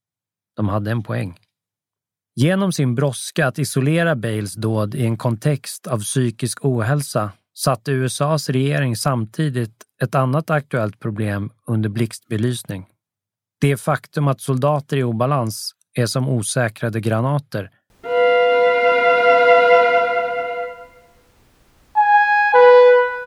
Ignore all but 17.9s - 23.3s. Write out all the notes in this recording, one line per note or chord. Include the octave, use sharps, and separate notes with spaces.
B4 F5
G#5
B4